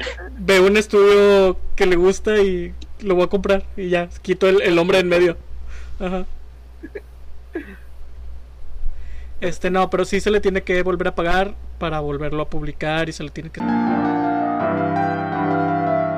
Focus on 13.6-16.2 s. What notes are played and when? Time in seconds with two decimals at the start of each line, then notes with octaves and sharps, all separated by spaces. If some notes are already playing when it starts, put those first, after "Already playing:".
Already playing: C2 A#2 F3 A#3 D4 A5
13.69 G#5
13.87 C2 A#2 F3 A#3 D4 G5
14.05 F#5
14.24 F5
14.42 D#5
14.60 G2 E3 G3 E5
14.77 F5
14.96 G5
15.14 G5
15.32 G2 E3 G3 F#5
15.51 F5
15.68 F5
15.87 E5